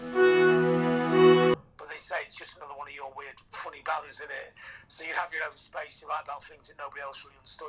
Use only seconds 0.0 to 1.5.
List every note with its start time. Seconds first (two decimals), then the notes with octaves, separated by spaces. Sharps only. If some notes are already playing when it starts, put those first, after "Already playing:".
Already playing: E3 B3
0.14 F#4
1.07 F#4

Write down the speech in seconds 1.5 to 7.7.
but they say it's just another one of your weird, funny bands in it. So you have your own space to write about things that nobody else really understood.